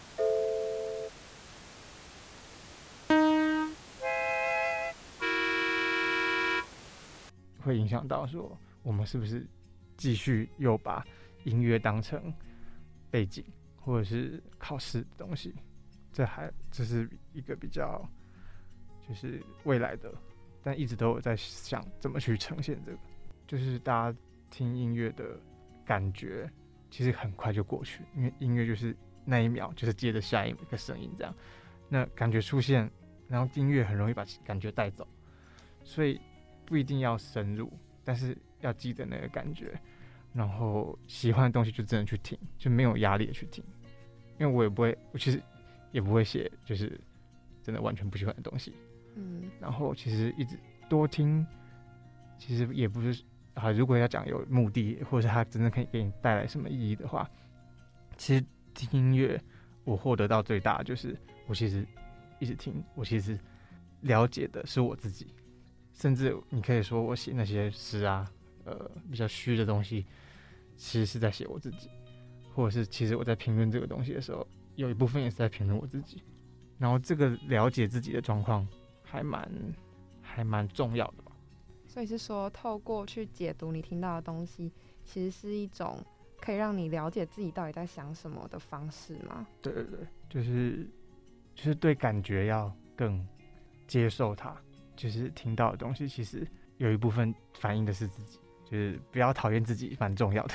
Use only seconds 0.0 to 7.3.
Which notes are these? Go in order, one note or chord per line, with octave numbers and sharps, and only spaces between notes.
A4 C5 E5
D#4
C5 E5 G#5
E4 F#4 A#4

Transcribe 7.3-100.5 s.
会影响到说我们是不是继续又把音乐当成背景或者是考试的东西。这还这是一个比较就是未来的，但一直都有在想怎么去呈现这个，就是大家听音乐的感觉，其实很快就过去，因为音乐就是那一秒就是接着下一个声音这样，那感觉出现，然后音乐很容易把感觉带走，所以不一定要深入，但是要记得那个感觉，然后喜欢的东西就真的去听，就没有压力的去听，因为我也不会，我其实也不会写，就是真的完全不喜欢的东西。嗯。然后其实一直多听，其实也不是啊。如果要讲有目的，或者是它真的可以给你带来什么意义的话，其实听音乐我获得到最大的就是，我其实一直听，我其实了解的是我自己，甚至你可以说我写那些诗啊，呃，比较虚的东西，其实是在写我自己，或者是其实我在评论这个东西的时候，有一部分也是在评论我自己。然后这个了解自己的状况，还蛮还蛮重要的。所以是说，透过去解读你听到的东西，其实是一种可以让你了解自己到底在想什么的方式吗？对对对，就是就是对感觉要更接受它，就是听到的东西，其实有一部分反映的是自己，就是不要讨厌自己，蛮重要的。